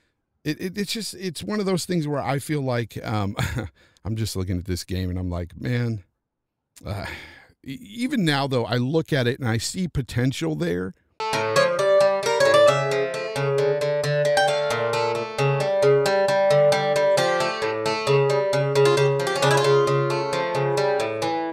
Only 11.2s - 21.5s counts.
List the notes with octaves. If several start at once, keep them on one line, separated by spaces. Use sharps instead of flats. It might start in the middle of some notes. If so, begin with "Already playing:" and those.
Already playing: A3
A2 A#4
F3 C#5
G3 D5
G3
G3 A#4
A2 C#5
D5
C#3 E5
F3
A3
C#3
D3
D3
D3
D3
G5
A3 F5
A#2
A3
A3
C#3
G3
C#3
G3
G3
D3
G3
G3
F3 G4
A3
A2
A3
C#3
G3
C#3
C#3
F4
C#3 G4
F3
G4
C#4
C#3 D4
E4
F4
C#3
C#3
A3
F3
C#3
G3
A2
E3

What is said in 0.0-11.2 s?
it, it it's just it's one of those things where I feel like um, I'm just looking at this game and I'm like, man. Uh, even now, though, I look at it and I see potential there,